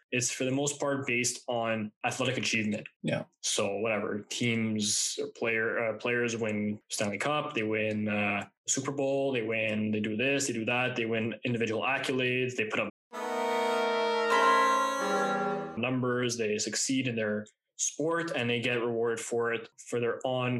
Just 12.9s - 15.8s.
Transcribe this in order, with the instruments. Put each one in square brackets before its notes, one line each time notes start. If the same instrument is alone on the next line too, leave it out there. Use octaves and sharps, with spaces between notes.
[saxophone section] A3 D#4 E5 [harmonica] B3 [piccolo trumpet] A#4
[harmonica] C#4 [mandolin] C5 B5
[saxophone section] E2 G3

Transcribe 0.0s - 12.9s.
It's for the most part based on athletic achievement. Yeah. So whatever teams or player uh, players win Stanley Cup, they win uh, Super Bowl, they win, they do this, they do that, they win individual accolades, they put up